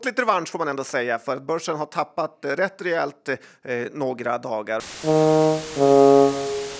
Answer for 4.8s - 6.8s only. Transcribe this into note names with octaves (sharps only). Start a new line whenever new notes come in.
D#3
C#3